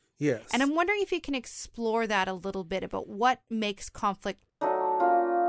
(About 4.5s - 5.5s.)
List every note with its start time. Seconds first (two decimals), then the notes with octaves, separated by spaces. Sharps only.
4.61 F#3 A3 D4 D#4
5.00 A#3 C#4 F4